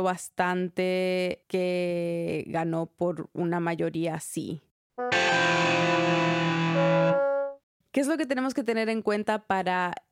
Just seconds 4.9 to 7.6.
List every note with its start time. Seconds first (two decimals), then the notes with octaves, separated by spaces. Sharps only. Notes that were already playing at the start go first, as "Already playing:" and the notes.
4.98 B3
5.12 F3 G4 A4
5.28 E3 G5
6.75 C#4